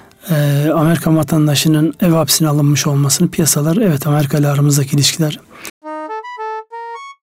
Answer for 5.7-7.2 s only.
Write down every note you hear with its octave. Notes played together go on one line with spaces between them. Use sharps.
D#4
A4
B5
A4
A#4
C#6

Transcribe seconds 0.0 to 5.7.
e, Amerika vatandaşının ev hapsine alınmış olmasını piyasalar evet Amerika ile aramızdaki ilişkiler